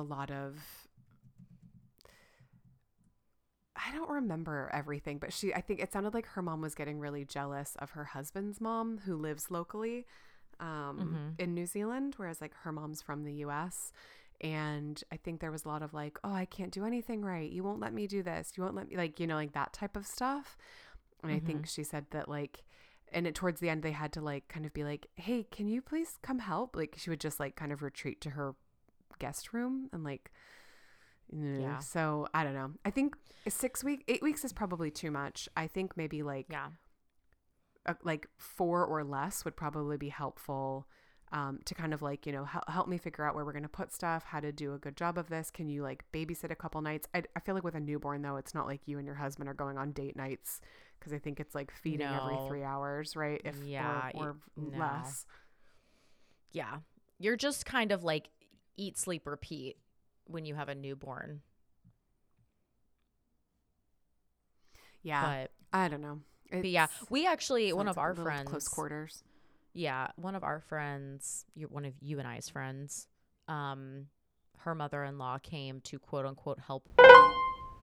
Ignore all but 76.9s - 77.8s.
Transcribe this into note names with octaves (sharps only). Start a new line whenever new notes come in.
B4
C5
B4
C6